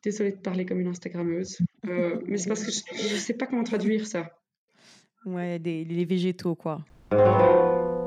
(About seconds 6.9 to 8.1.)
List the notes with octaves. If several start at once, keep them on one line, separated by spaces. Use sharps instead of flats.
G#2
C4
F#3
B3
F3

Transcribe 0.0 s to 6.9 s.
Désolée de parler comme une Instagrammeuse, euh, mais c'est parce que je ne sais pas comment traduire ça. Ouais, des, les végétaux, quoi.